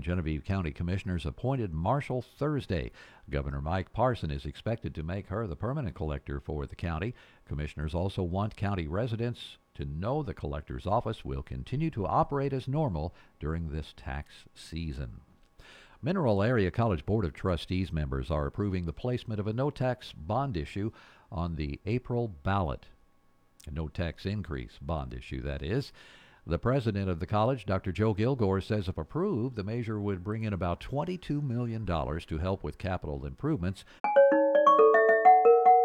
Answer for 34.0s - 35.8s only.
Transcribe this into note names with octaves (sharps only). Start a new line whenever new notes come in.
G#5
C#5
D#4
D5
C#6
A4
E5
E5
F#5
A#4
F#5